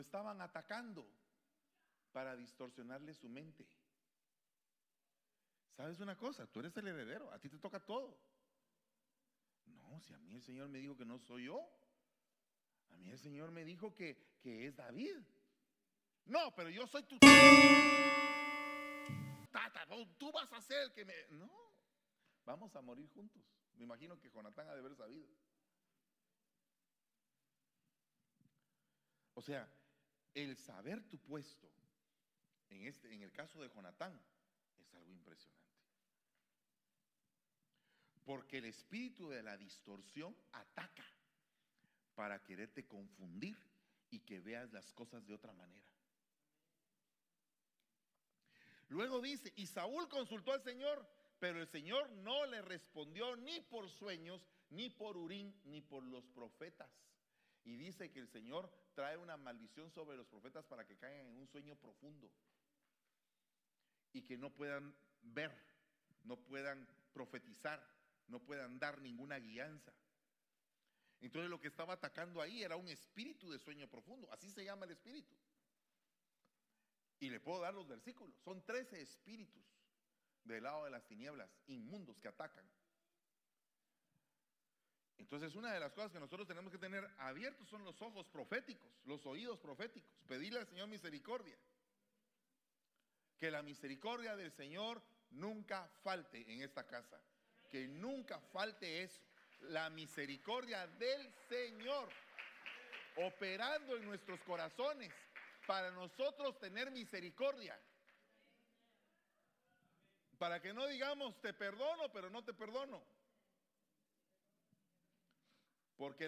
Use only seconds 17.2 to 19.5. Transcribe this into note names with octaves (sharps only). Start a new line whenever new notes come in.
C#4 D4 C#5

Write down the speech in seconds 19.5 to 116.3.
tata, tú vas a ser el que me... No, vamos a morir juntos. Me imagino que Jonatán ha de haber sabido. O sea, el saber tu puesto, en, este, en el caso de Jonatán, es algo impresionante. Porque el espíritu de la distorsión ataca para quererte confundir y que veas las cosas de otra manera. Luego dice, y Saúl consultó al Señor, pero el Señor no le respondió ni por sueños, ni por Urín, ni por los profetas. Y dice que el Señor trae una maldición sobre los profetas para que caigan en un sueño profundo y que no puedan ver, no puedan profetizar, no puedan dar ninguna guianza. Entonces lo que estaba atacando ahí era un espíritu de sueño profundo, así se llama el espíritu. Y le puedo dar los versículos, son 13 espíritus del lado de las tinieblas, inmundos que atacan. Entonces una de las cosas que nosotros tenemos que tener abiertos son los ojos proféticos, los oídos proféticos, pedirle al Señor misericordia. Que la misericordia del Señor nunca falte en esta casa. Que nunca falte eso. La misericordia del Señor operando en nuestros corazones para nosotros tener misericordia. Para que no digamos te perdono, pero no te perdono. Porque